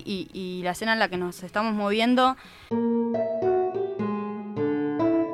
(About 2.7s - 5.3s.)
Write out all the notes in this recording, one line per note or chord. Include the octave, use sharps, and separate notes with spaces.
A#3
E5
F#4
G4
G#3
D3
E4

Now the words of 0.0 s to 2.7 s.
y, la escena en la que nos estamos moviendo,